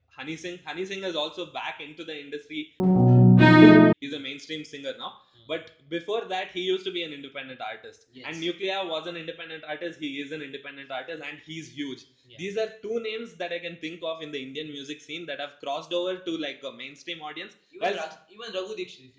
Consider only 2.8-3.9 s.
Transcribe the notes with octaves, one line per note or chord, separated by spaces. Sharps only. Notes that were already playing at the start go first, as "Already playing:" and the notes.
Already playing: F#3
B2
F#3
F3 D#4
A3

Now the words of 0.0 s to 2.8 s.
Honey Singh, Honey Singh is also back into the industry.